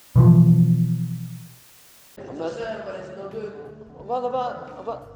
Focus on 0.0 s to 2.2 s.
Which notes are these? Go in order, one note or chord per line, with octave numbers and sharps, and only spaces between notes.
B2 E3 F3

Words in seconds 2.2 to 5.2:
It's I'm not- Hashem, but it's no good. אבל, אבל, אבל,